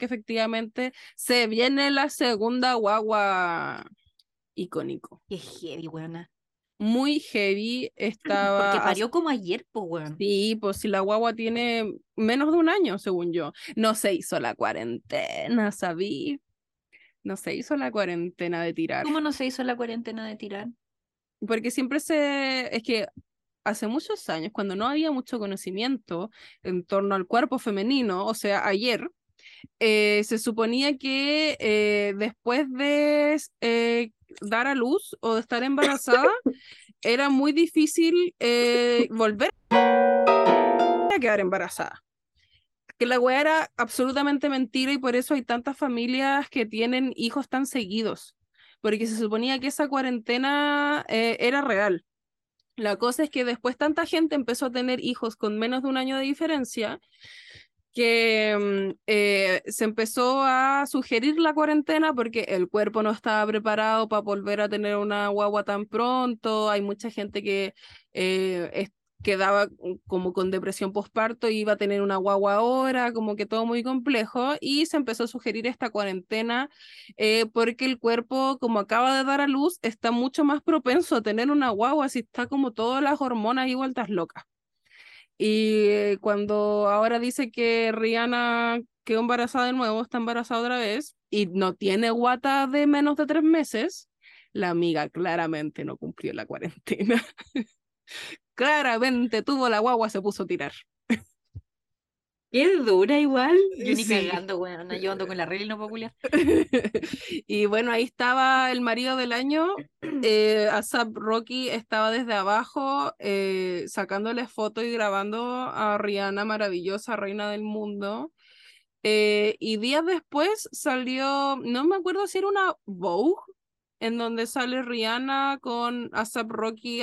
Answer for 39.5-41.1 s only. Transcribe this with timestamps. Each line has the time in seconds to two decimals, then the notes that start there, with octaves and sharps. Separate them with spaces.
39.71 A#3 A#4 B4 C#5 F#5 G5
40.27 G4 A#4 E5 F5 D#6
40.46 B3 E4 F4 G4 A4 A#4
40.79 F5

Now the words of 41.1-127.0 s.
a quedar embarazada. Que la weá era absolutamente mentira y por eso hay tantas familias que tienen hijos tan seguidos, porque se suponía que esa cuarentena era real. La cosa es que después tanta gente empezó a tener hijos con menos de un año de diferencia que mm, eh, se empezó a sugerir la cuarentena porque el cuerpo no estaba preparado para volver a tener una guagua tan pronto. Hay mucha gente que eh, quedaba como con depresión postparto iba a tener una guagua ahora, como que todo muy complejo. Y se empezó a sugerir esta cuarentena eh, porque el cuerpo, como acaba de dar a luz, está mucho más propenso a tener una guagua si está como todas las hormonas y vueltas locas. Y cuando ahora dice que Rihanna quedó embarazada de nuevo, está embarazada otra vez y no tiene guata de menos de tres meses, la amiga claramente no cumplió la cuarentena. claramente tuvo la guagua, se puso a tirar. Qué dura igual. Yo ni cagando, bueno, yo ando con la regla y no puedo y bueno, ahí estaba el marido del año, eh, Asap Rocky estaba desde abajo eh, sacándole fotos y grabando a Rihanna, maravillosa reina del mundo. Eh, y días después salió, no me acuerdo si era una Vogue, en donde sale Rihanna con Asap Rocky